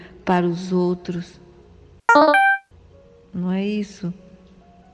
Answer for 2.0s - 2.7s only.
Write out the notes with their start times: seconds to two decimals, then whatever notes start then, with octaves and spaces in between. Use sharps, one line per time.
2.09 A#4
2.15 D4
2.21 D#4
2.28 D4
2.34 G5